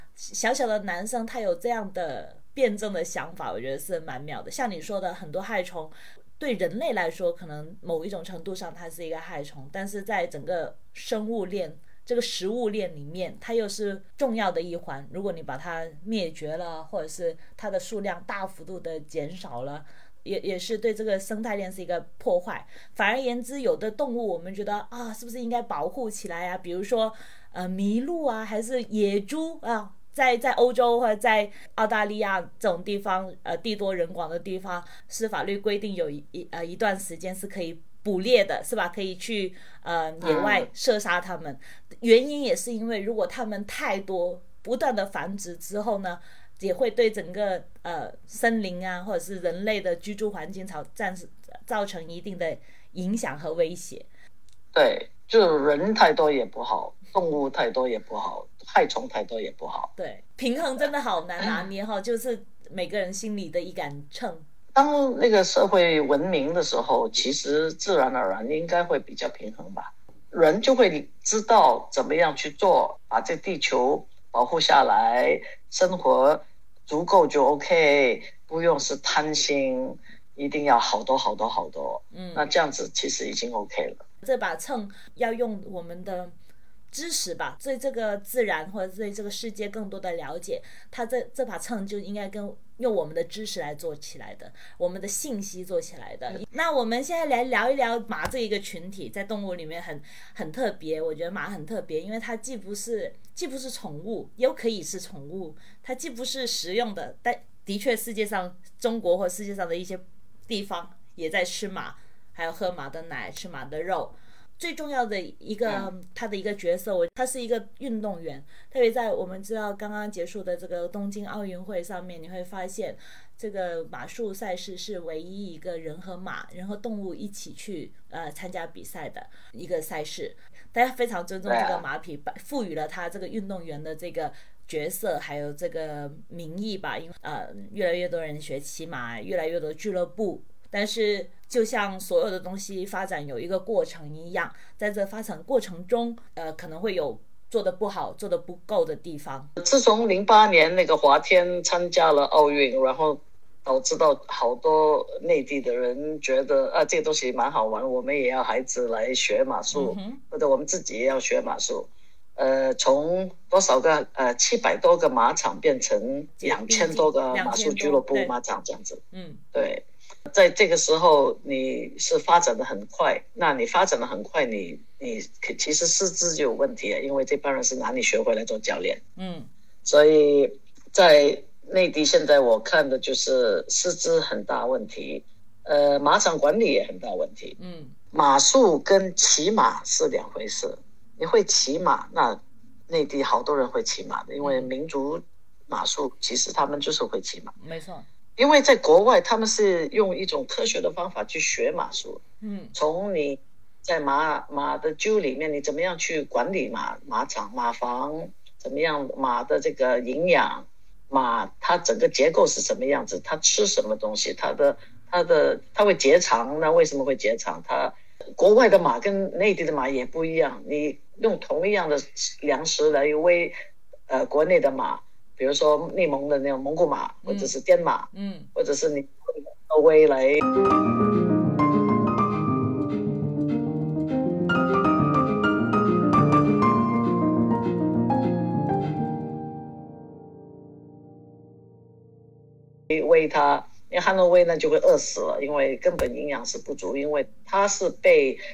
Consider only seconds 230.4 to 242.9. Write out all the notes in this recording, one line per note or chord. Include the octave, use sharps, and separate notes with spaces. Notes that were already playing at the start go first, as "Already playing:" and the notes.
C4 D#6
G3
D#6
D#4 D6
A#2
G#3
F3
D#4
D3
D4 C6
G#3
A#2 C6
A#2 D#6
G#3 D6
D#3
C3
C3
D4
G#3
D3
D3
D4
A#3
D#3
D#3
D#4
C4
F3
F3
F6
C4 D#6
G3 D6
D#4 D#6
D3
C4 D6
G#3
D#4 F6
A#2
G#3 D#6
F3
D4
D3 D6
D4 D6
G#3
A#2 C6
A#2
A#3
F3
D#4
A#2
A#3 A#5
F3
D#4
A#2
C4 G#5
F3
D#4
D3
G3 G5
D#3
A#3